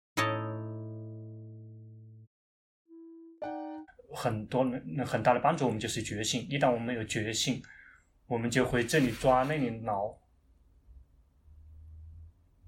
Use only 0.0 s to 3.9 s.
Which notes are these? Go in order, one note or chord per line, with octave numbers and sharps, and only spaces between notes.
A2 D#4 E4 C#5 D#5 A5
E4
D#4 D5 F#5 G5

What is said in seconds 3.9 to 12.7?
很多很大的帮助。我们就是觉性，一旦我们有觉性，我们就会这里抓那里挠。